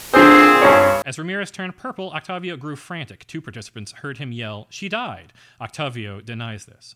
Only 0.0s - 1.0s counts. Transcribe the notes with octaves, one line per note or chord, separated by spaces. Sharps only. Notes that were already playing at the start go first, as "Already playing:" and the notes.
A#2 D3 C4 G#4 C5
G2 C#5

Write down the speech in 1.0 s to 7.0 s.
As Ramirez turned purple, Octavio grew frantic. Two participants heard him yell, She died. Octavio denies this.